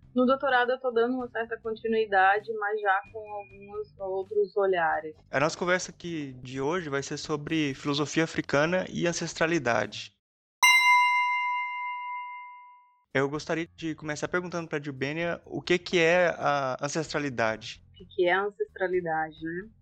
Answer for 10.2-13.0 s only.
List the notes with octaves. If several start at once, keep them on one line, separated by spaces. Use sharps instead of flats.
B5 C7 F7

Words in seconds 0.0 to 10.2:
No doutorado eu estou dando uma certa continuidade, mas já com alguns outros olhares. A nossa conversa aqui de hoje vai ser sobre filosofia africana e ancestralidade.